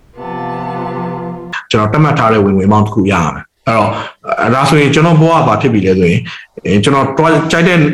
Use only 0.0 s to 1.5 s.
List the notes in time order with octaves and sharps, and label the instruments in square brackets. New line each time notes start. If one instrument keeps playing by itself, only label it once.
[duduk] C3 [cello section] F3 F4 [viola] B3 A5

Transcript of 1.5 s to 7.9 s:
ကျွန်တော်တတ်မှတ်ထားတဲ့ဝင်ဝင် amount တစ်ခုရရမယ် အဲ့တော့ အဲဒါဆိုရင်ကျွန်တော်ဘဝဘာဖြစ်ပြီလဲဆိုရင်ကျွန်တော်တွားကြိုက်တဲ့